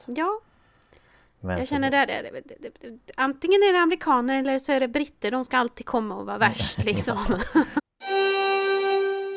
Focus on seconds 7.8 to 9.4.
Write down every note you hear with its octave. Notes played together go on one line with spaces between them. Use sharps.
G4 G5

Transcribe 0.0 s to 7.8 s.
Ja, Men jag känner det, det, det, det. Antingen är det amerikaner eller så är det britter. De ska alltid komma och vara värst liksom.